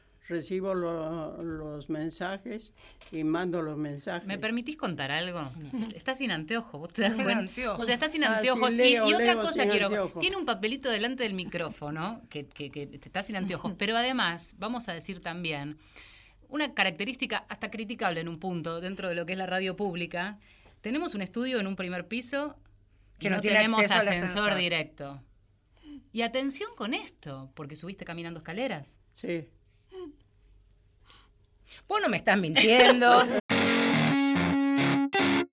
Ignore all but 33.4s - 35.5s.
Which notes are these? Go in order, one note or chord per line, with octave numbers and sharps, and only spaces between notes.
G2 A#3 C#4
D#3 A#3
F2
C#3 F3
G4
G2 C#4 F4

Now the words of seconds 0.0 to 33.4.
Recibo lo- los mensajes y mando los mensajes. ¿Me permitís contar algo? Estás sin anteojo, vos te das Sin cuenta. anteojos. O sea, estás sin Ah, sí, anteojos. Y- leo, y, otra leo cosa quiero. anteojos. Tiene un papelito delante del micrófono, que, que, que está sin anteojos. Pero además, vamos a decir también, una característica hasta criticable en un punto dentro de lo que es la radio pública. Tenemos un estudio en un primer piso que no, no tiene tenemos ascensor, ascensor. directo. Y atención con esto, porque subiste caminando escaleras. Sí. Vos no me estás mintiendo.